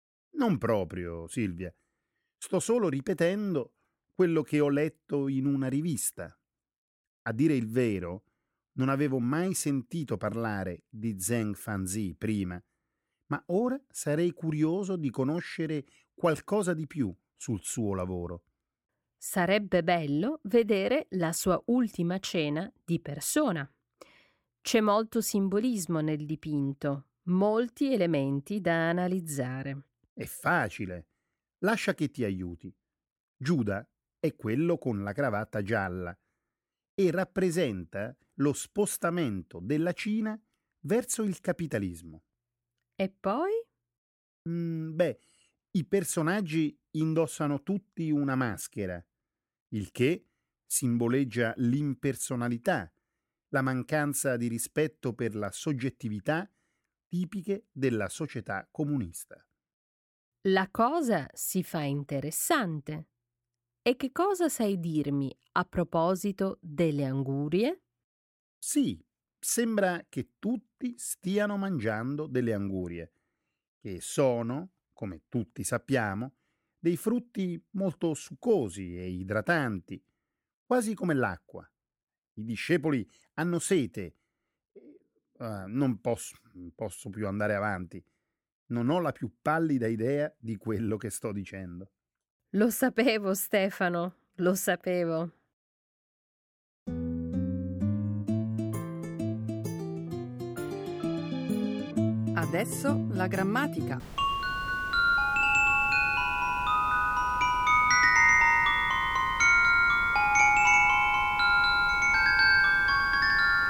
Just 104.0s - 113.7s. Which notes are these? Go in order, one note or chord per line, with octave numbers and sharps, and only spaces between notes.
C#6 F7
F#6
F#6
F6
G#5
E7
G#5 F7
E7
C#6 E7
F#6 D#7
B5
B5
D#6
F#6
B5
B5 D7
D#6 C#7
F#6 B6
A#6
A#5 C7
C7
A#5
D6
C6
C6
F6 C#7
F6
D6
G#5
C#7
G#5 D7
E7
B5 C#7
D7
C6
C6
F6
F6
F6 C#7
C#7
A5 G6
G#6
A5 G6
D6
C#6 G#6
C#6 G#6
A6
G#6
F6